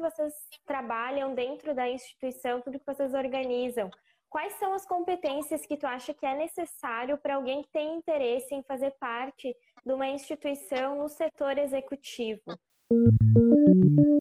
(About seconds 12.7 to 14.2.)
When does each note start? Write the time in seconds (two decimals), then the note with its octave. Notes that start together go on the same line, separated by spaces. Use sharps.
12.91 A#3
13.06 A2
13.21 A2
13.36 A#3
13.52 D4
13.67 F#3
13.82 D3
13.98 D4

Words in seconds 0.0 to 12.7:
vocês trabalham dentro da instituição, tudo que vocês organizam, quais são as competências que tu acha que é necessário para alguém que tem interesse em fazer parte de uma instituição no setor executivo?